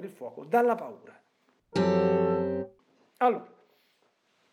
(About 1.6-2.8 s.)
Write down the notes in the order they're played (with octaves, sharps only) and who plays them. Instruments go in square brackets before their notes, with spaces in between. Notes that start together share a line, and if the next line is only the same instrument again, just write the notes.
[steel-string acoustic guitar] F#2 C4 G4 [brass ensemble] F3 F#3 A4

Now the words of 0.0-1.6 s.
il fuoco, dalla paura.